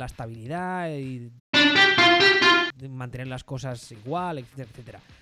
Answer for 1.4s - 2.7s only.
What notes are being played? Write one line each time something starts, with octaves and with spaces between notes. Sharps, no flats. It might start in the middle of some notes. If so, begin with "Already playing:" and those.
D4
G4
F4
G4
F4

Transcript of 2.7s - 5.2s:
en mantener las cosas igual, etcétera, etcétera.